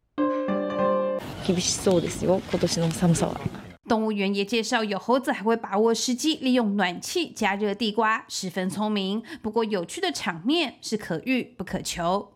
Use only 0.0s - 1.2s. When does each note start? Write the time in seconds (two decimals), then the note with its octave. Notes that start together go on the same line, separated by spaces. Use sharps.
0.18 D4 C5
0.48 G3 D5
0.70 D5
0.79 G3 C5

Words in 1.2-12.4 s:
厳しそうですよ、今年の寒さは。动物园也介绍，有猴子还会把握时机，利用暖气加热地瓜，十分聪明。不过，有趣的场面是可遇不可求。